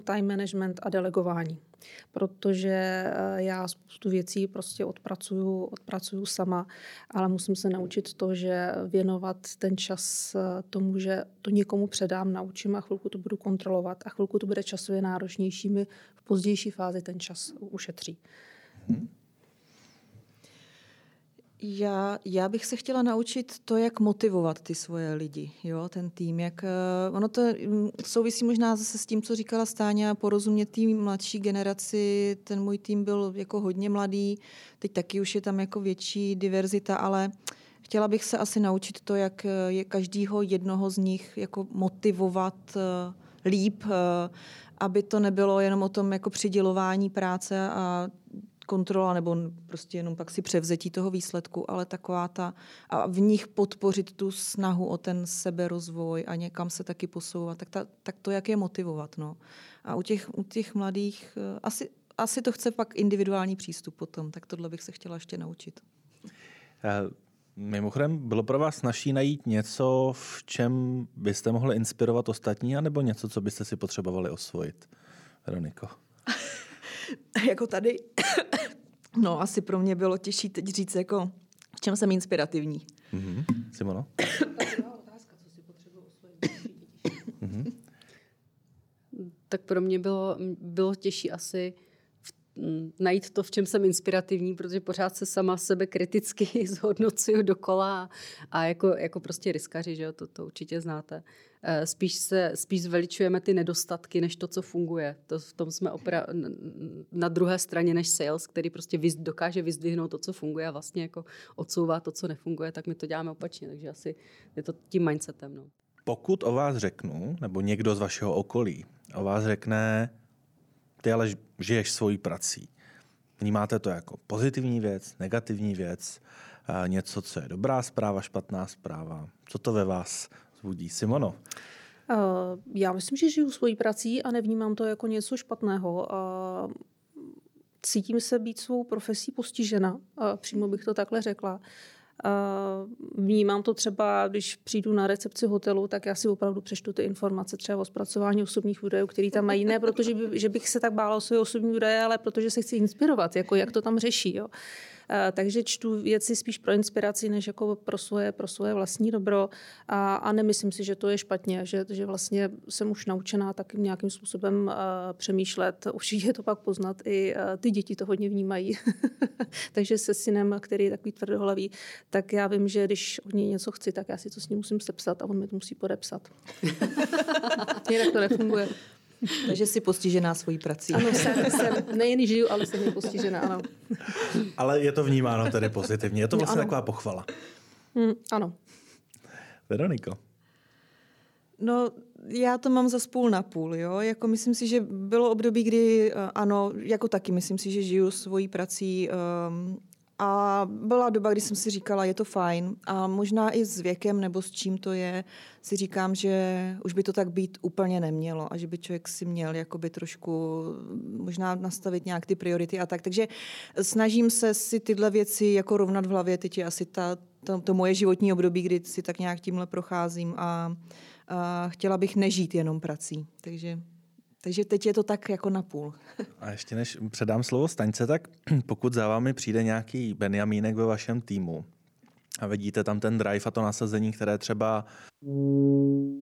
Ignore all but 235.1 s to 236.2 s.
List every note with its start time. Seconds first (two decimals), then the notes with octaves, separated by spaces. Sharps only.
235.24 C#3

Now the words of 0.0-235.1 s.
time management a delegování protože eh, já spoustu věcí prostě odpracuju, odpracuju sama, ale musím se naučit to, že věnovat ten čas eh, tomu, že to někomu předám, naučím a chvilku to budu kontrolovat a chvilku to bude časově náročnější, mi v pozdější fázi ten čas ušetří. Hmm. Já, já bych se chtěla naučit to, jak motivovat ty svoje lidi, jo, ten tým. Jak, eh, ono to mm, souvisí možná zase s tím, co říkala Stáňa, porozumět tým mladší generaci. Ten můj tým byl jako hodně mladý, teď taky už je tam jako větší diverzita, ale chtěla bych se asi naučit to, jak eh, je každýho jednoho z nich jako motivovat eh, líp, aby to nebylo jenom o tom jako přidělování práce a kontrola nebo prostě jenom pak si převzetí toho výsledku, ale taková ta a v nich podpořit tu snahu o ten seberozvoj a někam se taky posouvat, tak, ta, tak to, jak je motivovat. No. A u těch, u těch mladých eh, asi, asi to chce pak individuální přístup potom, tak tohle bych se chtěla ještě naučit. Uh... Mimochodem, bylo pro vás snažší najít něco, v čem byste mohli inspirovat ostatní, anebo něco, co byste si potřebovali osvojit? Veroniko. jako tady No, asi pro mě bylo těžší teď říct, jako, v čem jsem inspirativní. Mm-hmm. Simono? mm-hmm. Tak pro mě bylo, bylo těžší asi najít to, v čem jsem inspirativní, protože pořád se sama sebe kriticky zhodnocuju dokola a jako, jako prostě riskaři, že jo, to, to určitě znáte. Eh, spíš, se, spíš zveličujeme ty nedostatky, než to, co funguje. To, v tom jsme opra- na druhé straně než sales, který prostě vyz, dokáže vyzdvihnout to, co funguje a vlastně jako odsouvá to, co nefunguje, tak my to děláme opačně, takže asi je to tím mindsetem. No. Pokud o vás řeknu, nebo někdo z vašeho okolí o vás řekne, ty ale žiješ svojí prací. Vnímáte to jako pozitivní věc, negativní věc, něco, co je dobrá zpráva, špatná zpráva. Co to ve vás zbudí? Simono? Já myslím, že žiju svojí prací a nevnímám to jako něco špatného. Cítím se být svou profesí postižena, přímo bych to takhle řekla. Vnímám to třeba, když přijdu na recepci hotelu, tak já si opravdu přečtu ty informace třeba o zpracování osobních údajů, které tam mají. Ne protože by, že bych se tak bála o své osobní údaje, ale protože se chci inspirovat, jako jak to tam řeší. Jo. Eh, takže čtu věci spíš pro inspiraci, než jako pro svoje, pro svoje vlastní dobro a, a nemyslím si, že to je špatně, že, že vlastně jsem už naučená taky nějakým způsobem uh, přemýšlet. Určitě to pak poznat i uh, ty děti to hodně vnímají. Takže se synem, který je takový tvrdohlavý, tak já vím, že když od něj něco chci, tak já si to s ním musím sepsat a on mi to musí podepsat. Jinak to nefunguje. Takže jsi postižená svojí prací. Ano, jsem, jsem nejen žiju, ale jsem postižená, ano. Ale je to vnímáno tedy pozitivně. Je to vlastně ano. taková pochvala. Mm, ano. Veroniko. No, já to mám za půl na půl, jo. Jako myslím si, že bylo období, kdy eh, ano, jako taky myslím si, že žiju svojí prací um, a byla doba, kdy jsem si říkala, je to fajn. A možná i s věkem nebo s čím to je, si říkám, že už by to tak být úplně nemělo a že by člověk si měl jakoby trošku možná nastavit nějak ty priority a tak. Takže snažím se si tyhle věci jako rovnat v hlavě. Teď je asi ta, to, to moje životní období, kdy si tak nějak tímhle procházím a, a chtěla bych nežít jenom prací. Takže takže teď je to tak jako na půl. A ještě než předám slovo Staňce, tak pokud za vámi přijde nějaký Benjamínek ve vašem týmu, a vidíte tam ten drive a to nasazení, které třeba